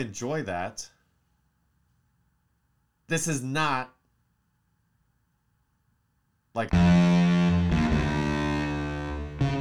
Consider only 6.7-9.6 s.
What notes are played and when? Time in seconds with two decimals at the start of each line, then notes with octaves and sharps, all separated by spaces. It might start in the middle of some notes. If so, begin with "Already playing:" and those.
6.73 F2
7.71 D#2
7.92 D2
9.41 C#3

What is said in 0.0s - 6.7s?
enjoy that, this is not like